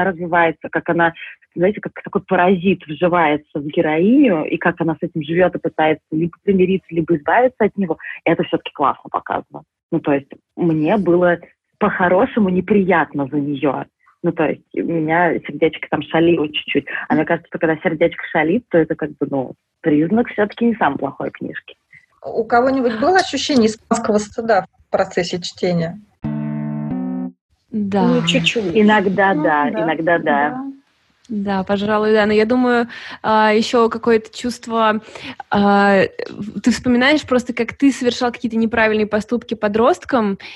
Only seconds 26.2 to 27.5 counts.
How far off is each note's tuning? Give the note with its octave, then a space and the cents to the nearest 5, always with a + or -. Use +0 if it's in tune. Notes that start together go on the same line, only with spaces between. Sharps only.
D3 +35 A3 +0
F#3 +0 C4 -40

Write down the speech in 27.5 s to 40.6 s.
Да. Ну, чуть-чуть. Иногда ну, да, да, иногда да. да. Да, пожалуй, да. Но я думаю, а, еще какое-то чувство... А, ты вспоминаешь просто, как ты совершал какие-то неправильные поступки подростком,